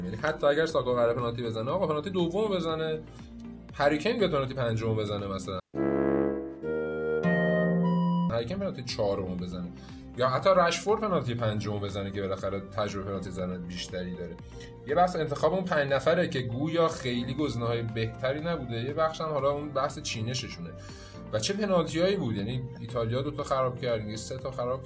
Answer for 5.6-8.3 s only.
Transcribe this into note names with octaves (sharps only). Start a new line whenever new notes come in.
C#2 E4
D#2 A#4
F3 D#5
B5